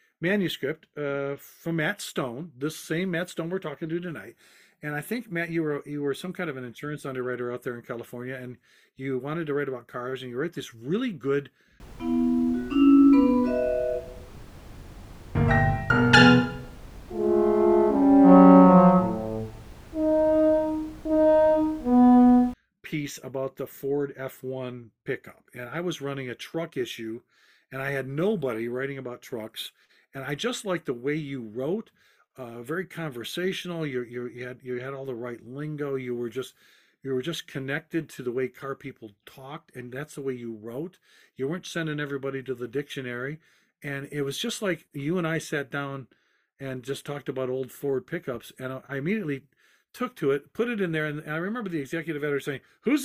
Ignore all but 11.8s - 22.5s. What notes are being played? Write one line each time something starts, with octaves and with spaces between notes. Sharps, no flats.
B3 E4 F5
F#4
C#4 D4 E4 E6
B3 D4 B4 B5
F#4 B4 D#5 E5
G1 A#2 D3 A#3
E5 G5 A#6
G1 B2 A#4 F6
E1 C3 F3 B3 G#5 F6 A6
G#3 A3 F4
G3 C#4
F#3
F3
A2
D#4
D#4
B3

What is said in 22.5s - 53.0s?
piece about the Ford F1 pickup. And I was running a truck issue, and I had nobody writing about trucks, and I just liked the way you wrote. Uh, very conversational. You, you you had you had all the right lingo. You were just you were just connected to the way car people talked, and that's the way you wrote. You weren't sending everybody to the dictionary and it was just like you and I sat down and just talked about old Ford pickups, and I immediately took to it, put it in there, and I remember the executive editor saying, "Who's